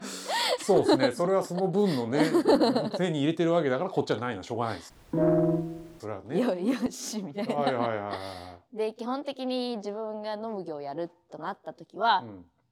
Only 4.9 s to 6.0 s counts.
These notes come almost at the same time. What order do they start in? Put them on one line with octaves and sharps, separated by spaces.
E3 D#4 F4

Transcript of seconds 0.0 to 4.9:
そうですね。それはその分のね手に入れてるわけだからこっちはないのしょうがないです。